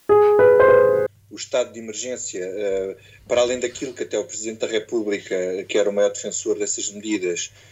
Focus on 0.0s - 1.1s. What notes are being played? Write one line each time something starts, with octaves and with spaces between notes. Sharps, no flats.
G#4
B4
C5
B4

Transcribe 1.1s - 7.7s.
o estado de emergência uh, para além daquilo que até o Presidente da República, que era o maior defensor dessas medidas,